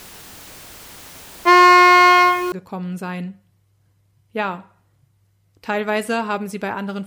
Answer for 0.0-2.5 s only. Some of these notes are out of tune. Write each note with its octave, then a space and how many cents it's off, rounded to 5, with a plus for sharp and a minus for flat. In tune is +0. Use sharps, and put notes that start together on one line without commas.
F4 +45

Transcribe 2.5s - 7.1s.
gekommen seien. Ja, teilweise haben sie bei anderen